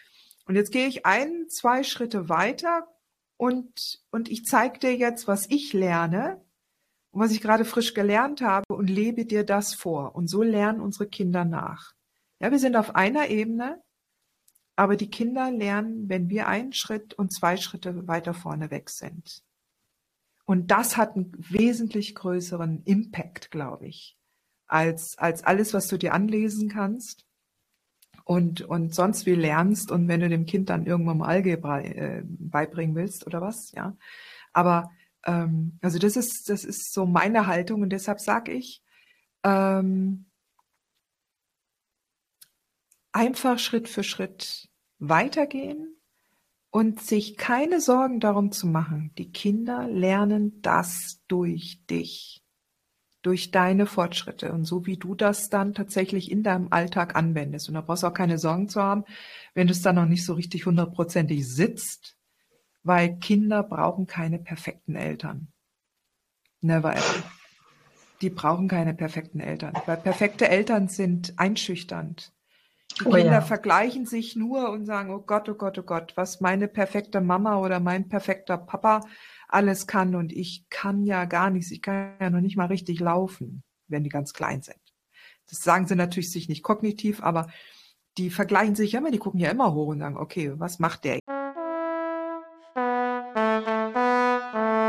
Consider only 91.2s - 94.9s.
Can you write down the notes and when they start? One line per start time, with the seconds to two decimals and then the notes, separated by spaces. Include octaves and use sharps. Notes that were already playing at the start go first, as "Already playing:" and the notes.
91.28 C#4
91.57 E4
92.77 B3
93.36 A3
93.66 A3
93.95 B3
94.55 A3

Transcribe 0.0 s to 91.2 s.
Und jetzt gehe ich ein, zwei Schritte weiter und, und ich zeige dir jetzt, was ich lerne und was ich gerade frisch gelernt habe und lebe dir das vor. Und so lernen unsere Kinder nach. Ja, wir sind auf einer Ebene, aber die Kinder lernen, wenn wir einen Schritt und zwei Schritte weiter vorne weg sind. Und das hat einen wesentlich größeren Impact, glaube ich, als, als alles, was du dir anlesen kannst und, und sonst wie lernst und wenn du dem Kind dann irgendwann mal Algebra äh, beibringen willst oder was, ja. Aber ähm, also das ist, das ist so meine Haltung und deshalb sage ich, ähm, einfach Schritt für Schritt weitergehen und sich keine Sorgen darum zu machen. Die Kinder lernen das durch dich, durch deine Fortschritte und so wie du das dann tatsächlich in deinem Alltag anwendest. Und da brauchst du auch keine Sorgen zu haben, wenn du es dann noch nicht so richtig hundertprozentig sitzt, weil Kinder brauchen keine perfekten Eltern. Never ever. Die brauchen keine perfekten Eltern, weil perfekte Eltern sind einschüchternd. Die oh, Kinder ja. vergleichen sich nur und sagen, oh Gott, oh Gott, oh Gott, was meine perfekte Mama oder mein perfekter Papa alles kann und ich kann ja gar nichts, ich kann ja noch nicht mal richtig laufen, wenn die ganz klein sind. Das sagen sie natürlich sich nicht kognitiv, aber die vergleichen sich immer, die gucken ja immer hoch und sagen, okay, was macht der